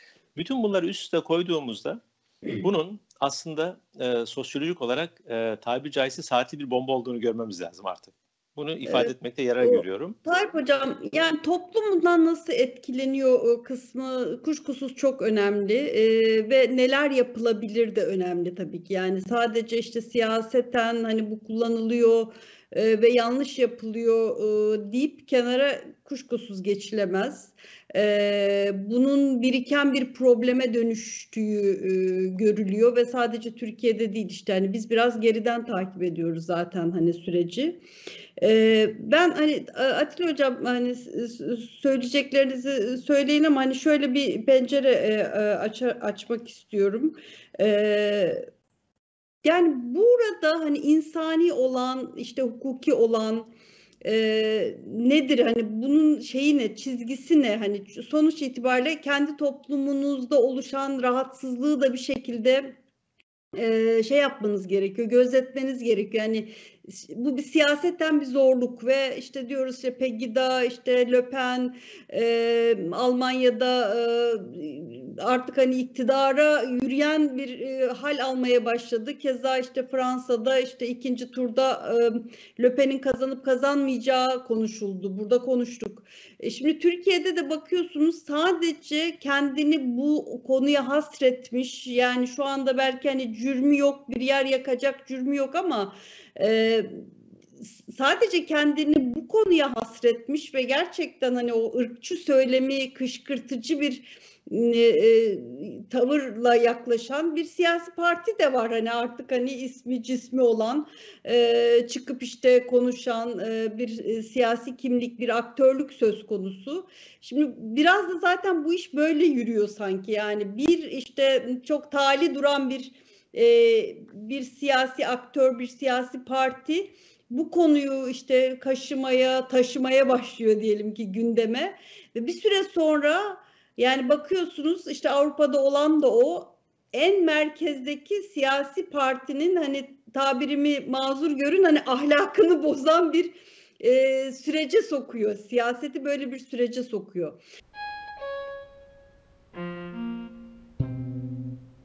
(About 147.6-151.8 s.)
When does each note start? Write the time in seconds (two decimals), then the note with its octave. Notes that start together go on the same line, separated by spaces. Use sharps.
147.76 G#5
148.19 C#5
149.55 F3
149.93 A#3
150.80 B2 C4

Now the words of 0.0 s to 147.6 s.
Bütün bunları üst üste koyduğumuzda bunun aslında e, sosyolojik olarak e, tabiri caizse saatli bir bomba olduğunu görmemiz lazım artık. Bunu ifade evet. etmekte yarar o, görüyorum. Tayyip Hocam yani toplum bundan nasıl etkileniyor o kısmı kuşkusuz çok önemli ee, ve neler yapılabilir de önemli tabii ki. Yani sadece işte siyaseten hani bu kullanılıyor e, ve yanlış yapılıyor e, deyip kenara kuşkusuz geçilemez. E, bunun biriken bir probleme dönüştüğü e, görülüyor ve sadece Türkiye'de değil işte hani biz biraz geriden takip ediyoruz zaten hani süreci. E, ben hani Atilla Hocam hani söyleyeceklerinizi söyleyin ama hani şöyle bir pencere e, aç, açmak istiyorum. Evet yani burada hani insani olan, işte hukuki olan e, nedir? Hani bunun şeyi ne, çizgisi ne? Hani sonuç itibariyle kendi toplumunuzda oluşan rahatsızlığı da bir şekilde e, şey yapmanız gerekiyor, gözetmeniz gerekiyor. Yani bu bir siyasetten bir zorluk ve işte diyoruz işte Pegida, işte Le Pen, e, Almanya'da e, artık hani iktidara yürüyen bir e, hal almaya başladı. Keza işte Fransa'da işte ikinci turda e, Le Pen'in kazanıp kazanmayacağı konuşuldu. Burada konuştuk. E, şimdi Türkiye'de de bakıyorsunuz sadece kendini bu konuya hasretmiş. Yani şu anda belki hani cürmü yok, bir yer yakacak cürmü yok ama e, sadece kendini bu konuya hasretmiş ve gerçekten hani o ırkçı söylemi kışkırtıcı bir e, e, tavırla yaklaşan bir siyasi parti de var. Hani artık hani ismi cismi olan e, çıkıp işte konuşan e, bir e, siyasi kimlik, bir aktörlük söz konusu. Şimdi biraz da zaten bu iş böyle yürüyor sanki. Yani bir işte çok tali duran bir e, bir siyasi aktör, bir siyasi parti bu konuyu işte kaşımaya, taşımaya başlıyor diyelim ki gündeme. Ve bir süre sonra yani bakıyorsunuz işte Avrupa'da olan da o en merkezdeki siyasi partinin hani tabirimi mazur görün hani ahlakını bozan bir e, sürece sokuyor. Siyaseti böyle bir sürece sokuyor.